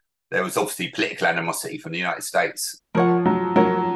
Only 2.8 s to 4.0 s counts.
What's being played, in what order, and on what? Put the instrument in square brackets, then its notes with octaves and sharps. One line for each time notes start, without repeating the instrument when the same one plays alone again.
[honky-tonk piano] F3 [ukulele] A#4 C#5 F#5
[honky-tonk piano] F#3
[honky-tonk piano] F#3 [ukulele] A#4 C#5 F#5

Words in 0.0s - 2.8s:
there was obviously political animosity from the United States.